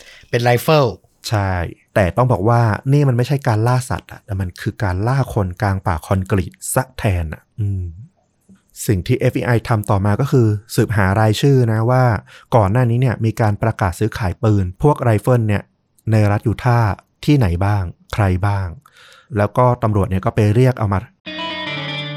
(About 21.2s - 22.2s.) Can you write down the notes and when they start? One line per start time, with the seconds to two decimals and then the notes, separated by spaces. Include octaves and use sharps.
21.26 F#2 D#4
21.38 E4
21.50 D#4
21.66 D3 D4
21.77 C#4
21.88 D4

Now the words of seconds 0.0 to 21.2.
เป็นไรเฟิลใช่แต่ต้องบอกว่านี่มันไม่ใช่การล่าสัตว์อะแต่มันคือการล่าคนกลางป่าคอนกรีตซะแทนอะอืม สิ่งที่ FBI ทำต่อมาก็คือ สืบหารายชื่อนะว่าก่อนหน้านี้เนี่ยมีการประกาศซื้อขายปืน พวกไรเฟิลเนี่ยในรัฐยูทาห์ที่ไหนบ้างใครบ้างแล้วก็ตำรวจเนี่ยก็ไปเรียกเอามา